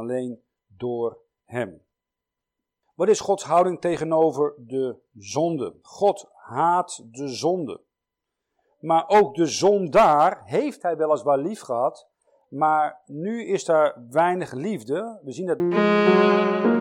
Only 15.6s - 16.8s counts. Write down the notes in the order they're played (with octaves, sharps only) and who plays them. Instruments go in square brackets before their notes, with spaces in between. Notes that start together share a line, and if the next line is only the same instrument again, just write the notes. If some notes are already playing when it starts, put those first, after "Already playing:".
Already playing: [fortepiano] F3
[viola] G#3
[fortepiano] F#3
A#3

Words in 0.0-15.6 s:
alleen door Hem. Wat is Gods houding tegenover de zonde? God haat de zonde. Maar ook de zondaar heeft hij weliswaar lief gehad, maar nu is daar weinig liefde. We zien dat